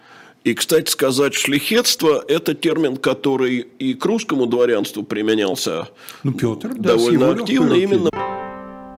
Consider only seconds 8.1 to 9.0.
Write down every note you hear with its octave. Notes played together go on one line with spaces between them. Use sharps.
G3 C4 A4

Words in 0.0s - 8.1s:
И, кстати сказать, шлихетство– это термин, который и к русскому дворянству применялся ну, Петр, да, довольно активно, руки, именно да.